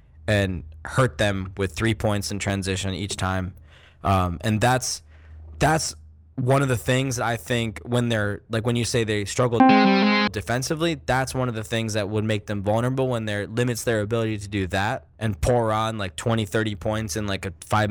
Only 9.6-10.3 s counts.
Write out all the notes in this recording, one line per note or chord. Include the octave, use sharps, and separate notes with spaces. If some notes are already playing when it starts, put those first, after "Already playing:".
Already playing: C4
G#3
G3
G#3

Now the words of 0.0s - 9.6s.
and hurt them with three points in transition each time. Um, and that's that's one of the things that I think when they're like when you say they struggle